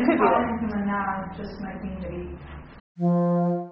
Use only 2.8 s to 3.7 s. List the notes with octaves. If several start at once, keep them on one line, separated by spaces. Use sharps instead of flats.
F3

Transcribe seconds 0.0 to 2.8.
It could be that. Calling him a now just might mean that he, that